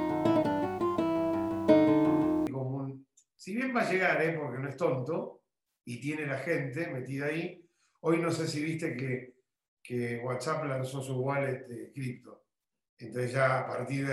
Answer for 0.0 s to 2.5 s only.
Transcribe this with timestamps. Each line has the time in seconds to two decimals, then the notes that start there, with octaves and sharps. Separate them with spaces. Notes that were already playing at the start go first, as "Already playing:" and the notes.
Already playing: F2 D#4
0.09 D3
0.25 E3 E4
0.36 D#4
0.44 G2 D4
0.62 G2 F#4
0.80 G2 F4
0.98 E3 E4
1.15 G2
1.33 G2
1.51 G2
1.68 D3 D#4
1.87 D3
2.05 F2
2.21 F2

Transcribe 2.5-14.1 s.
como un si bien va a llegar, ¿eh? porque no es tonto y tiene la gente metida ahí, hoy no sé si viste que, que WhatsApp lanzó su wallet de cripto. Entonces ya a partir de